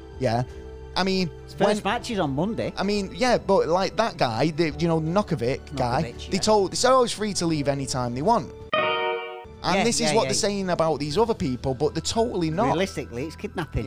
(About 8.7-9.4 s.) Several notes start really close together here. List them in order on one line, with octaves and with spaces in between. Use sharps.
D#5 F#4 A#4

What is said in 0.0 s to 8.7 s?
yeah i mean First match is on Monday. I mean, yeah, but like that guy, the, you know, Nokovic guy, Nokovic, they told they said I was free to leave anytime they want.